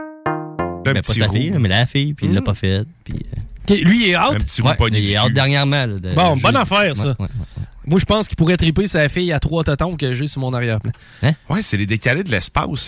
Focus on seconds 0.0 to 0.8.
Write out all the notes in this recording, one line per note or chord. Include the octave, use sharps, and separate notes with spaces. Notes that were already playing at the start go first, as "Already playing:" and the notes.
Already playing: D#4
D#3 F4
F2 F4